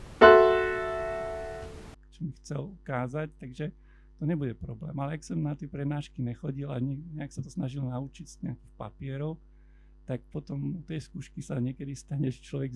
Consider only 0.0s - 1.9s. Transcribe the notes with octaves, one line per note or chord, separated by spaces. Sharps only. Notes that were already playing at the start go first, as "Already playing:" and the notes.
F#4 A4 E5 C6 F#6